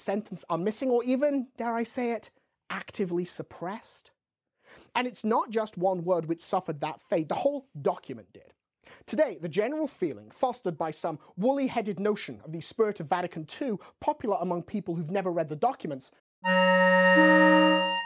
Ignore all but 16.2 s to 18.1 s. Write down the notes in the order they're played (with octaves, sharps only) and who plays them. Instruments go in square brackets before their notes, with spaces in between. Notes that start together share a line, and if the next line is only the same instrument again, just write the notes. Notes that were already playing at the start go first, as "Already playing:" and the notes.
[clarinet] F#3 [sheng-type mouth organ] A#5
[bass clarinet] D#4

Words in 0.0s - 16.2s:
sentence are missing, or even, dare I say it, actively suppressed. And it's not just one word which suffered that fate, the whole document did. Today, the general feeling, fostered by some woolly headed notion of the spirit of Vatican II, popular among people who've never read the documents